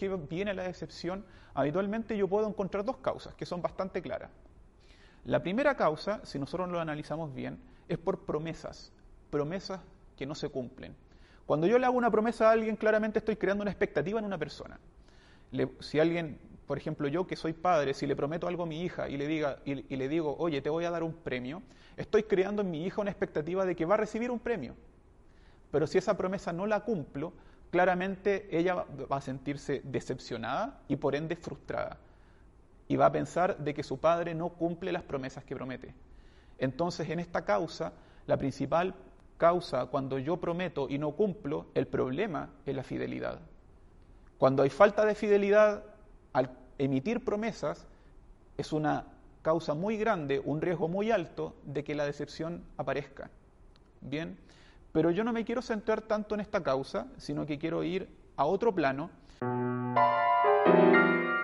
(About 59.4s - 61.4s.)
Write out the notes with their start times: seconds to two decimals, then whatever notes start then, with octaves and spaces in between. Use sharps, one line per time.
59.41 B2
59.96 D5 F5 A5 B5 C6
60.44 G#4 D5 G5
60.65 F3 G3 B3 E4 F#4 D#5
60.93 D6 F6 A#6 C7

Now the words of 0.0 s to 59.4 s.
qué viene la decepción? Habitualmente yo puedo encontrar dos causas que son bastante claras. La primera causa, si nosotros lo analizamos bien, es por promesas, promesas que no se cumplen. Cuando yo le hago una promesa a alguien, claramente estoy creando una expectativa en una persona si alguien, por ejemplo yo que soy padre, si le prometo algo a mi hija y le, diga, y, le digo, oye, te voy a dar un premio, estoy creando en mi hija una expectativa de que va a recibir un premio. Pero si esa promesa no la cumplo, claramente ella va a sentirse decepcionada y por ende frustrada. Y va a pensar de que su padre no cumple las promesas que promete. Entonces, en esta causa, la principal causa cuando yo prometo y no cumplo, el problema es la fidelidad. Cuando hay falta de fidelidad al emitir promesas, es una causa muy grande, un riesgo muy alto de que la decepción aparezca. Bien, pero yo no me quiero centrar tanto en esta causa, sino que quiero ir a otro plano,